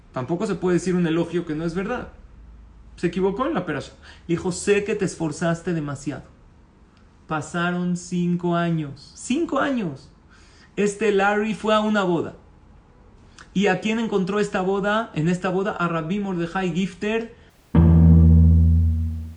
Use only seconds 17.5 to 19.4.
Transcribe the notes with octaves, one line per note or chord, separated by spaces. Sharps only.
E2 E3 A#3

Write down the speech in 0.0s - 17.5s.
Tampoco se puede decir un elogio que no es verdad. Se equivocó en la perasha. Dijo, sé que te esforzaste demasiado. Pasaron cinco años. Cinco años. Este Larry fue a una boda. ¿Y a quién encontró esta boda? En esta boda a Rabbi Mordechai Gifter,